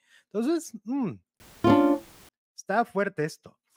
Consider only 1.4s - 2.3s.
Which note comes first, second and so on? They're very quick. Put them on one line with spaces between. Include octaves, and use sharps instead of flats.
F4 C#4 D4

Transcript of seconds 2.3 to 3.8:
Está fuerte esto.